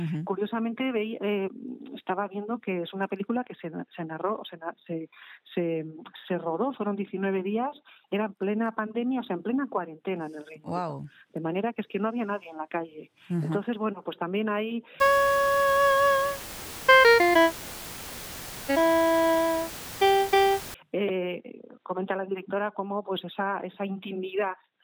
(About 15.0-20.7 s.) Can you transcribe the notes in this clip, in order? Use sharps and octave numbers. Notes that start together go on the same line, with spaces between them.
C#5
C5
A#4
F4
E4
C#4
E4
G4
G4